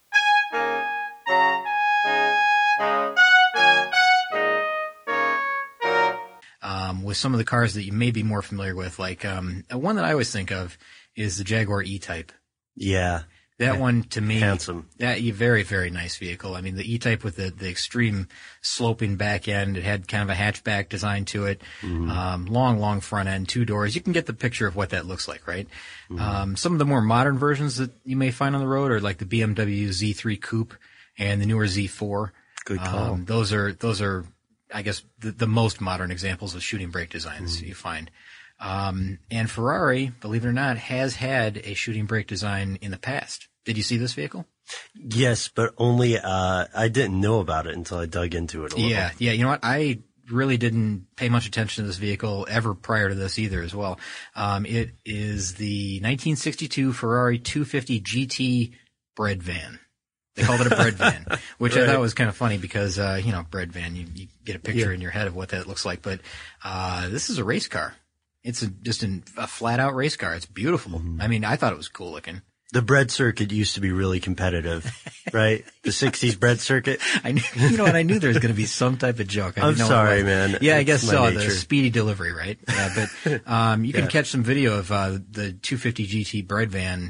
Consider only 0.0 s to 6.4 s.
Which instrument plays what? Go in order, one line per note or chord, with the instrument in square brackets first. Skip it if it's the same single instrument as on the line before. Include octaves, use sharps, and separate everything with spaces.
[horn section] G#5
C#3 A#3 D#4 G#5
C#3 F#3 C#4 A#5
G#5
C#3 G#3 D#4
C#3 G#3 D#4
F#5
D#3 F#3 A#3 G#5
F#5
A#2 G#3 D#4 D#5
C#3 A#3 D#4 C#5
A#2 F#3 A#3 D#4 A#4